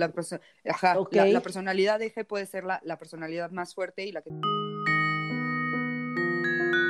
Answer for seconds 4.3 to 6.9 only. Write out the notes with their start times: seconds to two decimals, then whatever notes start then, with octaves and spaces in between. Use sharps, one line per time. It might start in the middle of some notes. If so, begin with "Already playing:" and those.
Already playing: D#3 F#4
4.43 G#3 D#6
4.86 D#3 A#6 C#7
5.30 B3
5.73 B3
6.16 F3 A#6
6.44 G#6
6.60 F4
6.73 F#6